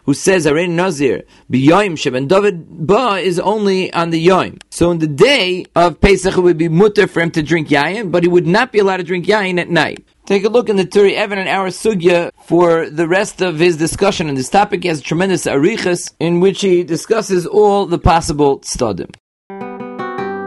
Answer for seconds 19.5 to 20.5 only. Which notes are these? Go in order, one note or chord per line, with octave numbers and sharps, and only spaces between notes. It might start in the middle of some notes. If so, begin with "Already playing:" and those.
Already playing: G3
B3
B3
C4 F#4
G2 G4